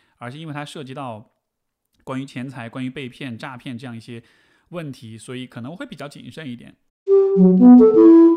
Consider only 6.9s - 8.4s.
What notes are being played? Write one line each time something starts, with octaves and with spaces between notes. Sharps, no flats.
G4
F#3
B3
A4
E4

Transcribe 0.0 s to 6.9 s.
而是因为它涉及到关于钱财、关于被骗、诈骗这样一些问题，所以可能会比较谨慎一点。